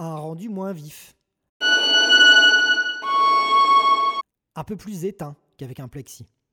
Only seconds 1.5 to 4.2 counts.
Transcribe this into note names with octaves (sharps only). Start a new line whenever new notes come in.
F#6
C#6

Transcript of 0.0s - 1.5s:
un rendu moins vif,